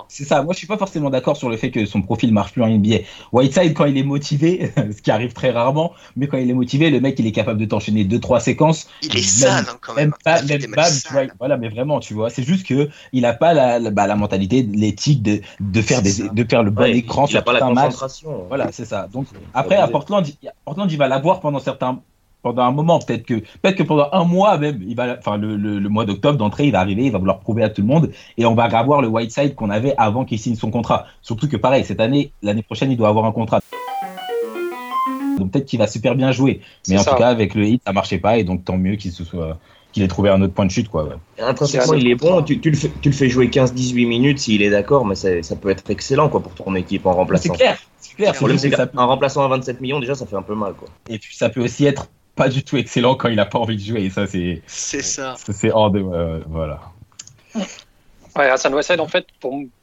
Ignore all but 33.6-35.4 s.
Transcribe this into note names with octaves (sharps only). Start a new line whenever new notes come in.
B4
G5
F#3
F#5
A#4
A2
F4
B3
C6
C4
C#4